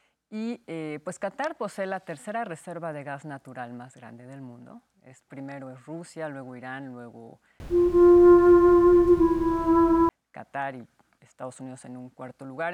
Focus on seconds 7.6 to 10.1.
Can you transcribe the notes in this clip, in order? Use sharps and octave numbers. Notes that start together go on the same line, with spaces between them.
F4
F4
F4
E4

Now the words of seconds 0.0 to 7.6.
Y eh, pues Qatar posee la tercera reserva de gas natural más grande del mundo. Es, primero es Rusia, luego Irán, luego